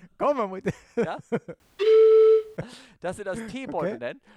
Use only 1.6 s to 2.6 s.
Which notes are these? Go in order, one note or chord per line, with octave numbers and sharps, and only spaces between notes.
G4
A4